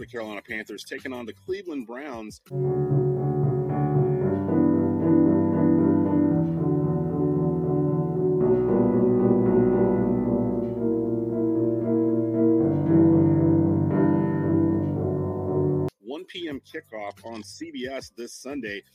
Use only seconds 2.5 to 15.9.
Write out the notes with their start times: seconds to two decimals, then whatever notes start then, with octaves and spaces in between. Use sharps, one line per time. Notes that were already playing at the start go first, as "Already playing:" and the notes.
Already playing: C#3 F#3
2.64 D2
2.90 C#3 F#3
3.16 D2
3.43 C#3 F#3
3.69 D2
3.95 C#3 F#3
4.21 G2
4.47 E3 B3 D4
4.74 G2
5.00 E3 B3 D4
5.26 G2
5.53 E3 B3 D4
5.79 G2
6.05 E3 B3 D4
6.31 E2
6.57 D3 F#3
6.84 E2
7.10 D3 F#3
7.36 E2
7.62 D3 F#3
7.88 E2
8.15 D3 F#3
8.40 B1
8.67 A#2 G3 B3
8.93 B1
9.19 A#2 G3 B3
9.46 B1
9.72 A#2 G3 B3
9.98 B1
10.24 A#2 G3 B3
10.50 A#2
10.77 A#3 E4
11.03 A#2
11.29 A#3 E4
11.55 A#2
11.81 A#3 E4
12.08 A#2
12.34 A#3 E4
12.60 G1
12.86 G2 E3
13.12 G1
13.39 G2 E3
13.65 G1
13.91 G2 E3
14.17 G1
14.44 G2 E3
14.70 G1
14.96 F#2 D3
15.22 G1
15.48 F#2 D3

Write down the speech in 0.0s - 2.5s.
The Carolina Panthers taking on the Cleveland Browns.